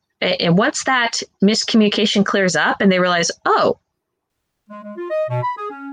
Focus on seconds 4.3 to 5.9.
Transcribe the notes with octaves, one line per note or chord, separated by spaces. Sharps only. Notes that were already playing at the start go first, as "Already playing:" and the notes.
G#3
G#3
F4
D#5
B2
B5
G#4
C#4